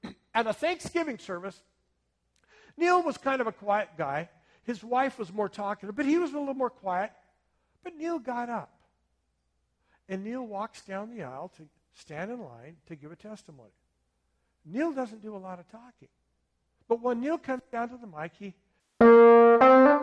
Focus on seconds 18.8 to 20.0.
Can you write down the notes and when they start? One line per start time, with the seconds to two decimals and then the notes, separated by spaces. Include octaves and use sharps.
19.01 A#3
19.61 C4
19.86 D4